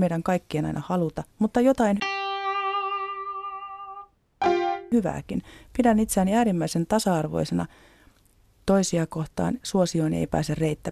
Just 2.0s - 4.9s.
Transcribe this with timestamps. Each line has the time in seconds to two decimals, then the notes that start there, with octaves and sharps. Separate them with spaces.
2.02 G4
4.42 F4 G4 G5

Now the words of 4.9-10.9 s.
hyvääkin. Pidän itseäni äärimmäisen tasa-arvoisena, Toisia kohtaan suosioon ei pääse reittä